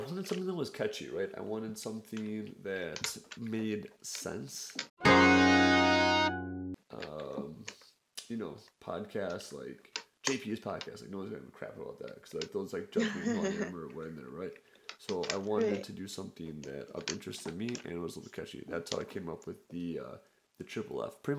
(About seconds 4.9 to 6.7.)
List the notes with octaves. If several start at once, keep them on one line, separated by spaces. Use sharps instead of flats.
F#2 D#4 F4 G#4 C5 F#5 G#5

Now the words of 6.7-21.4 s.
Um, you know, podcasts like JP's podcast, like no one's gonna crap about that because like those like judgment on him or what in there, right? So I wanted right. to do something that of interest in me and was a little catchy. That's how I came up with the uh, the triple F. Pretty